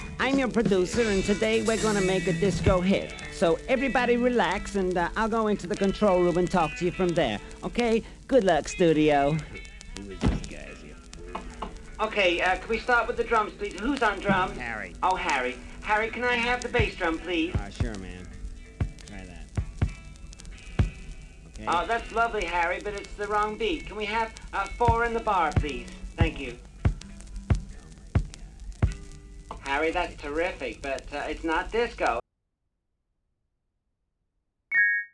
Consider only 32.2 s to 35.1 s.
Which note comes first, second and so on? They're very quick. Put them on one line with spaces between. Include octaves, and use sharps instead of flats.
C#7 A#6 G#6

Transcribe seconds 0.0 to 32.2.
I'm your producer, and today we're gonna make a disco hit. So everybody relax, and uh, I'll go into the control room and talk to you from there. Okay? Good luck, studio. Okay, uh, can we start with the drums, please? Who's on drums? Harry. Oh, Harry. Harry, can I have the bass drum, please? Uh, sure, man. Try that. Okay. Oh, that's lovely, Harry, but it's the wrong beat. Can we have uh, four in the bar, please? Thank you. Harry, that's terrific, but uh, it's not disco.